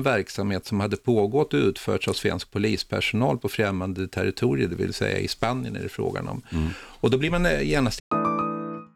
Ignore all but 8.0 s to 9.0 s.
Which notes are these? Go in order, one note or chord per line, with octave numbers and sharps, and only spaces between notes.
E3 A3 D4 D#6
D6
D#6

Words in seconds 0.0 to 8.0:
verksamhet som hade pågått och utförts av svensk polispersonal personal på främmande territorier, det vill säga i Spanien är det frågan om. Mm. Och då blir man eh, genast